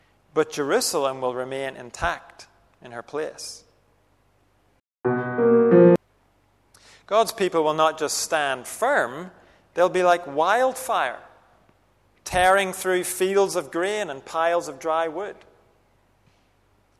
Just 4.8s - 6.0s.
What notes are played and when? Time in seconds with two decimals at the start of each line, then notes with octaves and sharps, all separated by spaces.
5.05 B2
5.38 A#3
5.71 F3